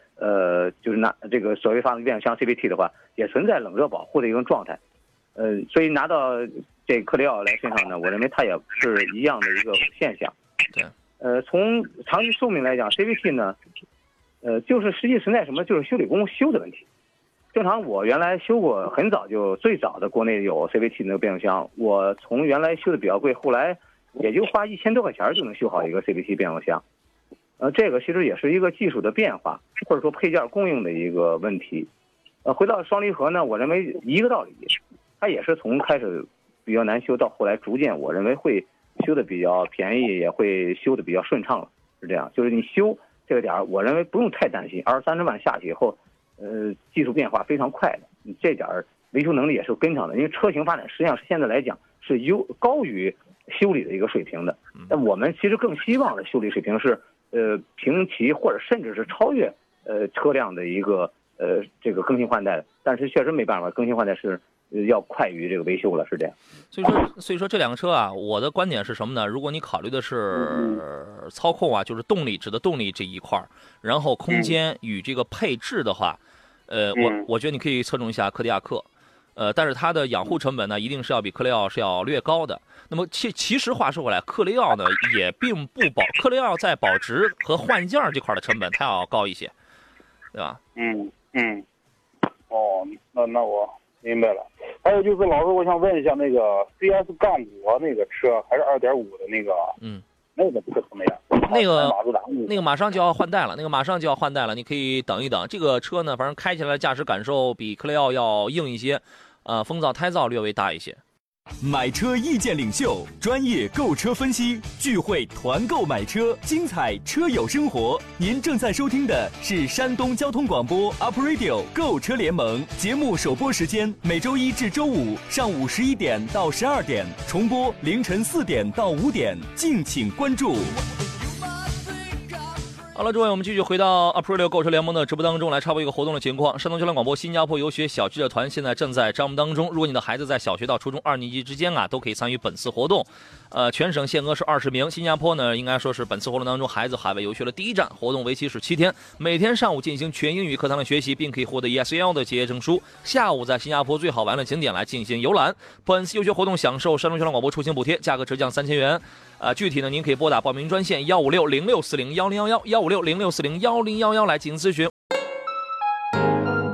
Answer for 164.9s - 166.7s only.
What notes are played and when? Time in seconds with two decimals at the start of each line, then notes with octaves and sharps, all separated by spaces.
165.11 C5 C#5
165.47 E6
165.81 G#5
166.13 D#2 G#2 D#3 G#3 A#4
166.45 A#3 B3 F6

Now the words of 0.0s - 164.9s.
呃，就是拿这个所谓发动机变速箱 CVT 的话，也存在冷热保护的一种状态。呃，所以拿到这克里奥来身上呢，我认为它也是一样的一个现象。对。呃，从长期寿命来讲，CVT 呢，呃，就是实际存在什么，就是修理工修的问题。正常，我原来修过，很早就最早的国内有 CVT 那个变速箱，我从原来修的比较贵，后来 也就花一千多块钱就能修好一个 CVT 变速箱。呃，这个其实也是一个技术的变化，或者说配件供应的一个问题。呃，回到双离合呢，我认为一个道理，它也是从开始比较难修到后来逐渐，我认为会修的比较便宜，也会修的比较顺畅了，是这样。就是你修这个点儿，我认为不用太担心，二三十万下去以后，呃，技术变化非常快的，你这点儿维修能力也是跟上的，因为车型发展实际上是现在来讲是优高于修理的一个水平的。那我们其实更希望的修理水平是，呃，平齐或者甚至是超越呃车辆的一个呃这个更新换代的，但是确实没办法，更新换代是。呃要快于这个维修了，是这样。所以说，所以说这两个车啊，我的观点是什么呢？如果你考虑的是操控啊，就是动力指的动力这一块儿，然后空间与这个配置的话，呃，我嗯我觉得你可以侧重一下柯迪亚克，呃，但是它的养护成本呢，一定是要比克雷奥是要略高的。那么其其实话说回来，克雷奥呢也并不保，克雷奥在保值和换件儿这块的成本它要高一些，对吧？嗯嗯，哦，那那我明白了。还有就是，老师，我想问一下，那个 CS 杠五那个车还是二点五的那个，嗯，那个车怎么样？那个那个马上就要换代了，那个马上就要换代了，你可以等一等。这个车呢，反正开起来的驾驶感受比克雷奥要硬一些，呃，风噪、胎噪略微大一些。买车意见领袖，专业购车分析，聚会团购买车，精彩车友生活。您正在收听的是山东交通广播 Up Radio 购车联盟节目，首播时间每周一至周五上午十一点到十二点，重播凌晨四点到五点，敬请关注。好了，诸位，我们继续回到 April 六购车联盟的直播当中来插播一个活动的情况。山东交通广播新加坡游学小记者团现在正在招募当中，如果你的孩子在小学到初中二年级之间啊，都可以参与本次活动。呃，全省限额是二十名。新加坡呢，应该说是本次活动当中孩子海外游学的第一站。活动为期是七天，每天上午进行全英语课堂的学习，并可以获得 ESL 的结业证书。下午在新加坡最好玩的景点来进行游览。本次游学活动享受山东交通广播出行补贴，价格直降三千元。啊，具体呢，您可以拨打报名专线幺五六零六四零幺零幺幺幺五六零六四零幺零幺幺来进行咨询。